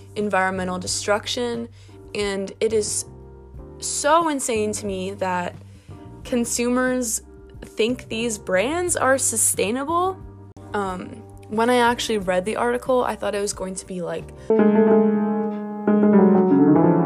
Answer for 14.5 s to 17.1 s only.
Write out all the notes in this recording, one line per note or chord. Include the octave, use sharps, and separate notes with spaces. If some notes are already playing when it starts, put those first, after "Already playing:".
Already playing: A3
G#3
A3
A3
G#3
G#3
G#3
G3
F#3
F#3
C#3
D3
D#3
E3
F3